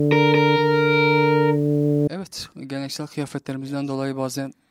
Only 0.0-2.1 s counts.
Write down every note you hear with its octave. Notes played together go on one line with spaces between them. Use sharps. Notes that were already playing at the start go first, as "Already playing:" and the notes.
Already playing: D3
A#4
A#4
D3